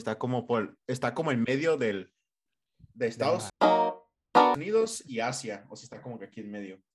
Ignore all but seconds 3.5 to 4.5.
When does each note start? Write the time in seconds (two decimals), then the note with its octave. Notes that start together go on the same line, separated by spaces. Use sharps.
3.61 F#3 A#3 D#4 A#4
4.35 B3 D4 F#4 A#4 D5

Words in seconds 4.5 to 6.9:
Unidos y Asia. O sea, está como que aquí en medio.